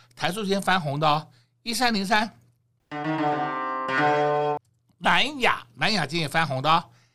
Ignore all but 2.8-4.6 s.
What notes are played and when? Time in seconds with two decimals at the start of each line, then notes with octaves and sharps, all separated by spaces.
2.91 D3
3.04 D#3
3.18 D3
3.32 C3
3.88 C3
3.98 D3